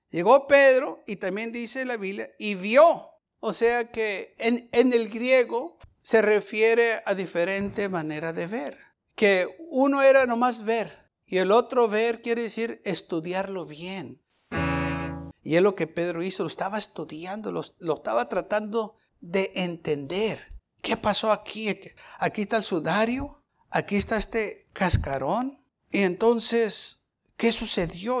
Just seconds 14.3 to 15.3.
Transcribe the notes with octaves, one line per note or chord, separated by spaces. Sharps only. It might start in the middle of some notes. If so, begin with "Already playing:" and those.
E2 C#3 E3